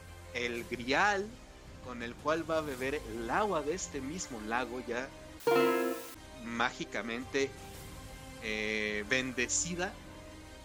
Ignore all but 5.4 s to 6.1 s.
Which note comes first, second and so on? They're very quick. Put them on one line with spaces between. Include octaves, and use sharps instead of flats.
A#4 F4 C4 E4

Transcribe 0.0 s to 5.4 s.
el grial con el cual va a beber el agua de este mismo lago ya